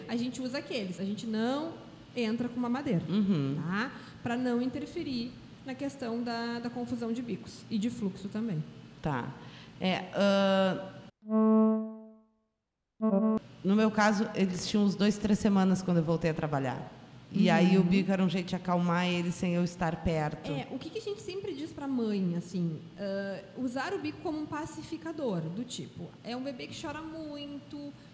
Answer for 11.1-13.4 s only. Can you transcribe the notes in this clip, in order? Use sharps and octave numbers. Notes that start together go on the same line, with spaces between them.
A3
A3
G3
A3